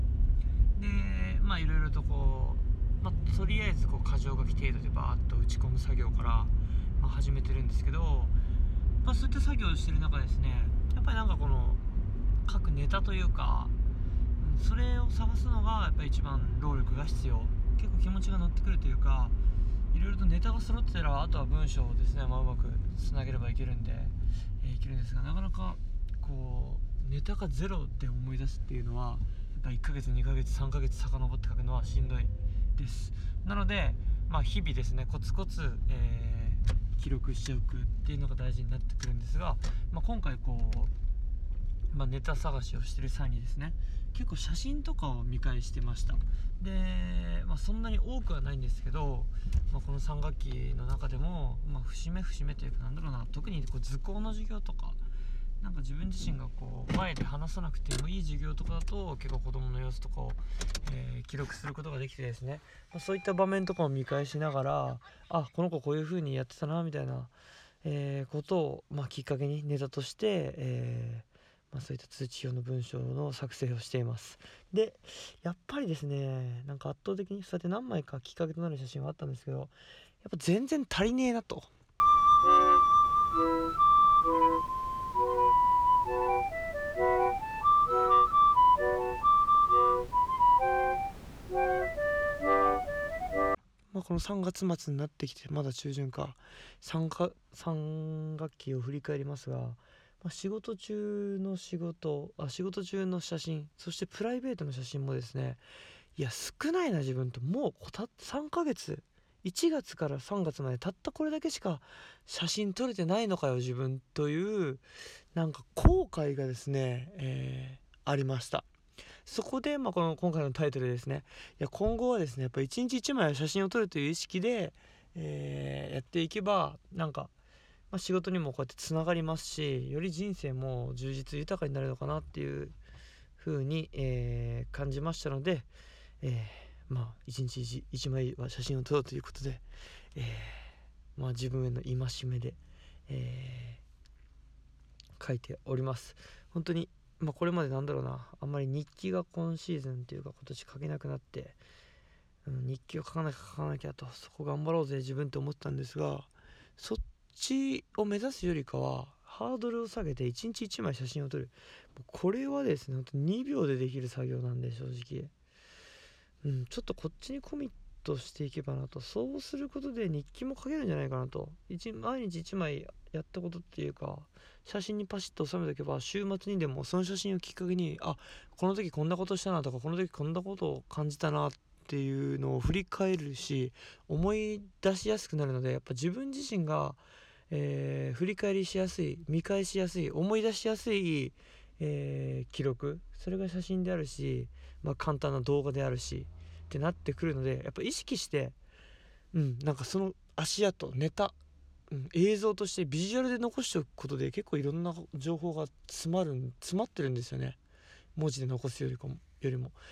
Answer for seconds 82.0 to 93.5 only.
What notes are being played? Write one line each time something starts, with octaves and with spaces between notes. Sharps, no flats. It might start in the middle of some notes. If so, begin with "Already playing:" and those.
Already playing: D6
D4 F#4 C5
E4 B4 E6
D6
E4 B4 D6
C6
B5
C6
C6
F#4 B4 B5
C6
B5
F#4 B4 A5
A5
G5
E5
D5
F#4 B4 E5
G5
A5
D6
F#4 B4 E6
D6
E6
D6
B5
F#4 B4 D5
A5
D6
D6
F#4 B4 D6
B5
C6
B5
F#4 C5 G5
F#4 C5 G5
F#5
E5
D5
D4 G4 B4 E5
F#5
D5
E5
F#5
D4 G4 B4 E5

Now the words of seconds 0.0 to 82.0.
でまあいろいろとこう、まあ、とりあえずこう箇条書き程度でバーッと打ち込む作業から、ま始めてるんですけど、まあ、そういった作業をしてる中ですねやっぱりなんかこの書くネタというかそれを探すのがやっぱり一番労力が必要。結構気持ちが乗ってくるというかいろいろとネタが揃ってたらあとは文章をですね、まあ、うまくつなげればいけるんで、えー、いけるんですがなかなかこうネタがゼロで思い出すっていうのは やっぱ1ヶ月2ヶ月3ヶ月遡って書くのはしんどい です。なので、まあ、日々ですねコツコツ、えー、記録しておくっていうのが大事になってくるんですが、まあ、今回こうまあ、ネタ探しをしてる際にですね結構写真とかを見返してました。で、まあ、そんなに多くはないんですけど、まあ、この3学期の中でも、まあ、節目節目というかなんだろうな特にこう図工の授業とか なんか自分自身がこう前で話さなくてもいい授業とかだと結構子供の様子とかを、えー、記録することができてですね、まあ、そういった場面とかを見返しながらあこの子こういう風にやってたなみたいな、えー、ことを、まあ、きっかけにネタとして、えーまあ、そういった通知表の文章の作成をしています。で、やっぱりですね、なんか圧倒的にそうやって何枚かきっかけとなる写真はあったんですけど、やっぱ全然足りねえなと。